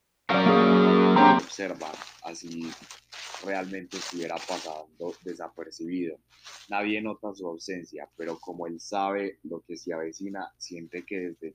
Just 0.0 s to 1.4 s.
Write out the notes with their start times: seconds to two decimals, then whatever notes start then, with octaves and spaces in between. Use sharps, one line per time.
0.30 F#3 C#4 A#4 D5 F5
0.46 A#3 G#4
1.16 C4 D4 G4 C#5 A#5